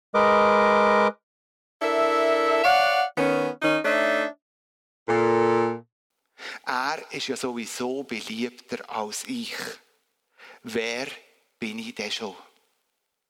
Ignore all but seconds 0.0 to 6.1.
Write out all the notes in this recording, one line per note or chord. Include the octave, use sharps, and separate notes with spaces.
G#3 A#4 B4 D#5 D6
D4 E4 A4 A#4 E5
C#5 D5 F5 F#5
D#3 B3 C#4
D#3 C#4 D#4
A3 D4 D#4 C#5 E5
A#2 A4